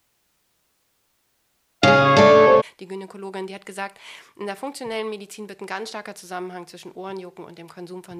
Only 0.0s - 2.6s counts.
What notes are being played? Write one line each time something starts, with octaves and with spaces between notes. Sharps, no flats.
C#3 G#4 F5
C#5
A3 D4 A4
C3